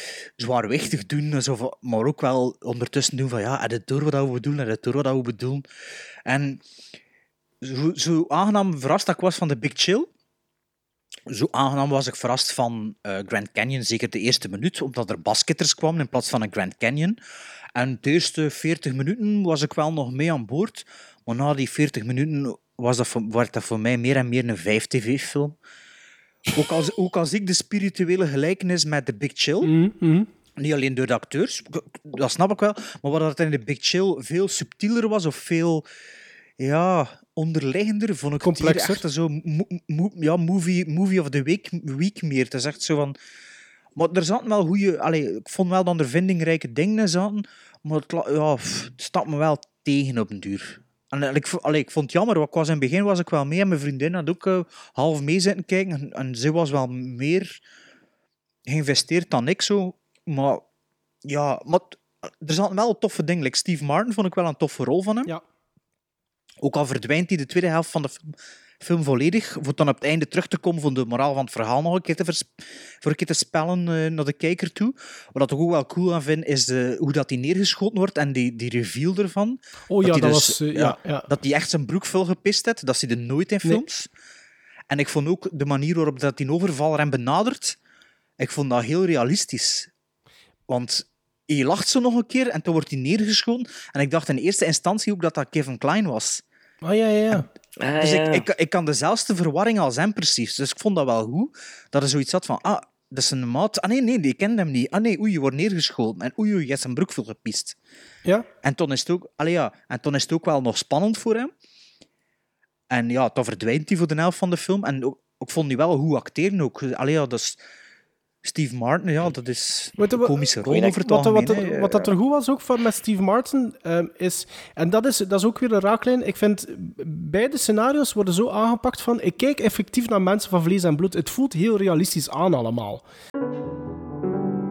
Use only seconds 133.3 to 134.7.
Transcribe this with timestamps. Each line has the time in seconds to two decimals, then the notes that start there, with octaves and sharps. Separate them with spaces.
133.34 C#4
133.41 D3 B3
133.64 E2
133.87 E2
134.10 D3
134.23 F#3
134.33 D3 G3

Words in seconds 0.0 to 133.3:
zwaarwichtig doen, maar ook wel ondertussen doen van, ja, heb je door wat we doen, heb je door wat we bedoelen. En zo, zo aangenaam verrast dat ik was van de Big Chill, zo aangenaam was ik verrast van eh, Grand Canyon, zeker de eerste minuut, omdat er basketters kwamen in plaats van een Grand Canyon. En de eerste 40 minuten was ik wel nog mee aan boord, maar na die 40 minuten was dat voor, werd dat voor mij meer en meer een 5-tv-film. Ook als, ook als ik de spirituele gelijkenis met The Big Chill, niet alleen door de acteurs, dat snap ik wel, maar wat dat in The Big Chill veel subtieler was of veel ja, onderliggender, vond ik het Complexer. echt zo mo- mo- ja, movie, movie of the week, week meer. Het is echt zo van... Maar er zaten wel goede... Allee, ik vond wel dat er vindingrijke dingen in zaten, maar het, ja, pff, het stak me wel tegen op een duur. En ik, allee, ik vond het jammer, want ik was in het begin was ik wel mee en mijn vriendin had ook eh, half mee zitten kijken en, en ze was wel meer geïnvesteerd dan ik zo. Maar ja, maar er zaten wel toffe dingen. Like Steve Martin vond ik wel een toffe rol van hem. Ja. Ook al verdwijnt hij de tweede helft van de film, film volledig, voor dan op het einde terug te komen van de moraal van het verhaal nog een keer te, vers- voor een keer te spellen eh, naar de kijker toe. Wat ik ook wel cool aan vind, is de, hoe dat hij neergeschoten wordt en die, die reveal ervan. Oh ja, hij dat dus, was, eh, ja, ja. Dat hij echt zijn broek vol gepist heeft. Dat zie je nooit in Nee. films. En ik vond ook de manier waarop dat die overvaller hem benadert, ik vond dat heel realistisch. Want hij lacht zo nog een keer en toen wordt hij neergeschoten. En ik dacht in eerste instantie ook dat dat Kevin Klein was. Ah ja, ja, ja. Ah, Dus ja. ik, ik, ik kan dezelfde verwarring als hem precies. Dus ik vond dat wel goed. Dat er zoiets had van, ah, dat is een maat. Ah nee, nee, die kende hem niet. Ah nee, oei, je wordt neergeschoten. En oei, oei, je hebt zijn broek veel gepist. Ja? En toen is het ook, allee, ja, en toen is het ook wel nog spannend voor hem. En ja, dan verdwijnt hij voor de helft van de film. En ook, ik vond hij wel goed acteren ook. Allee, ja, dat is... Steve Martin, ja, dat is een komische rol wat, over het wat, wat dat er goed was ook van met Steve Martin ehm, is, en dat is, dat is ook weer een raaklijn. Ik vind beide scenario's worden zo aangepakt van ik kijk effectief naar mensen van vlees en bloed. Het voelt heel realistisch aan allemaal.